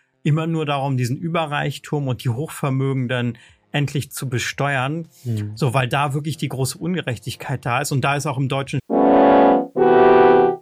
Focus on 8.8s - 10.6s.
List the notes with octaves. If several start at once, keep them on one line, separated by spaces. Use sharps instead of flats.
F3 G3 A3 B3 C#4
C3 E3 B3 F#4 G4 A4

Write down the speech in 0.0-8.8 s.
immer nur darum, diesen Überreichtum und die Hochvermögenden endlich zu besteuern, mhm. so weil da wirklich die große Ungerechtigkeit da ist und da ist auch im deutschen